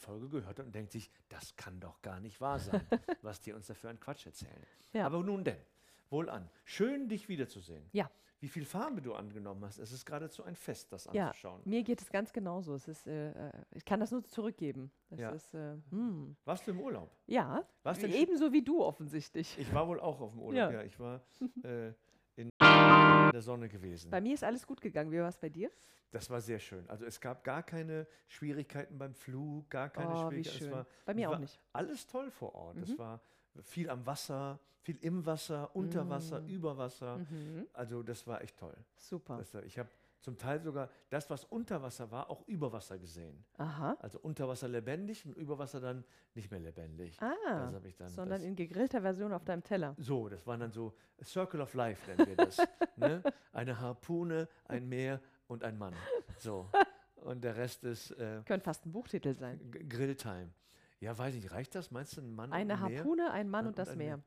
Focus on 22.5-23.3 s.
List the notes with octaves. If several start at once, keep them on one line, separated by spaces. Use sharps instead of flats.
D#3 G3 D4 F4 D6 F6
C6 D#6
C6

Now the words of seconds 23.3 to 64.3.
der Sonne gewesen. Bei mir ist alles gut gegangen. Wie war es bei dir? Das war sehr schön. Also es gab gar keine Schwierigkeiten beim Flug, gar keine Oh, wie Schwierigkeiten. War, Bei mir auch nicht. Alles toll vor Ort. Es war viel am Wasser, viel im Wasser, unter Wasser, Mm. über Wasser. Mhm. Also das war echt toll. Super. Das, ich habe zum Teil sogar das, was unter Wasser war, auch über Wasser gesehen. Aha. Also unter Wasser lebendig und über Wasser dann nicht mehr lebendig. Ah, sondern in gegrillter Version auf deinem Teller. so, das waren dann so Circle of Life, nennen wir das. ne? Eine Harpune, ein Meer und ein Mann. So. Und der Rest ist äh, Könnte fast ein Buchtitel sein. Grilltime. Ja, weiß ich, reicht das? Meinst du ein Mann Eine und ein Meer? Harpune, ein Mann Äh, und das ein Meer.